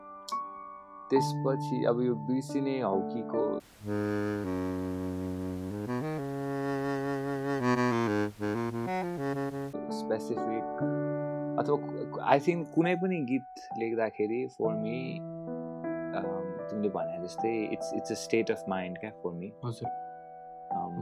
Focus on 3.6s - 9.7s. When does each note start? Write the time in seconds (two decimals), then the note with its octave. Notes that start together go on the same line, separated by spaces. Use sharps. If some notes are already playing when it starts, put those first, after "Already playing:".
3.81 G#2
4.45 F#2
5.71 G#2
5.87 B2
6.02 D#3
6.18 C#3
7.60 B2
7.76 B2
7.92 A#2
8.08 G#2
8.39 G#2
8.55 A#2
8.71 A#2
8.87 F#3
9.03 F3
9.18 C#3
9.34 C#3
9.50 C#3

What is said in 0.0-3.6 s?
त्यसपछि अब यो बिर्सिने हौकीको